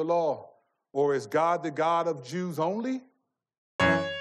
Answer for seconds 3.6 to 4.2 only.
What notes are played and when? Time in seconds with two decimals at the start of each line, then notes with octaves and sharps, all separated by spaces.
3.80 F#2 E3 C#5